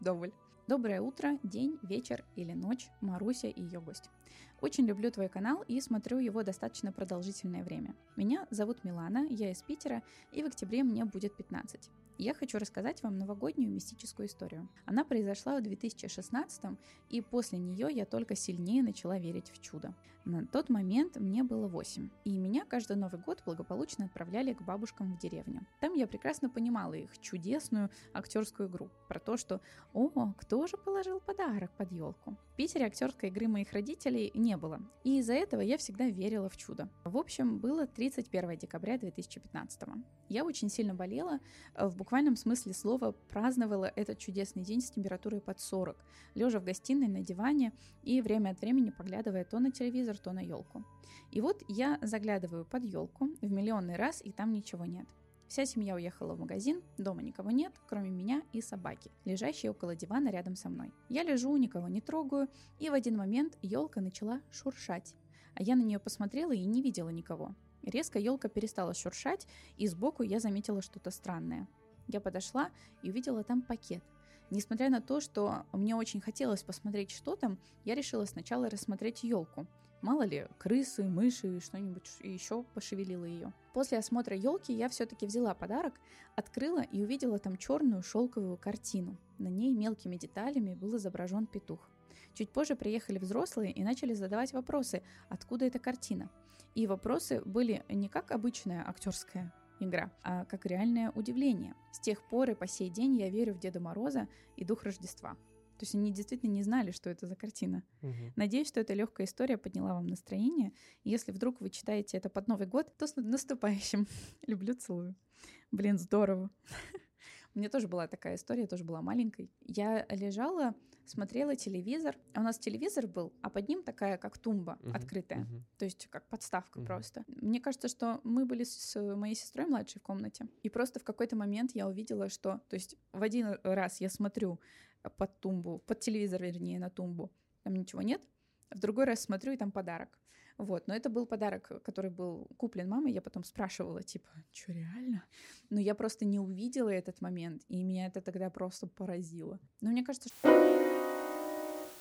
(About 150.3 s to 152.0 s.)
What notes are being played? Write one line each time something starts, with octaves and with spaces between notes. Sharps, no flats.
C4 D4 D#4 F4 F#4 B4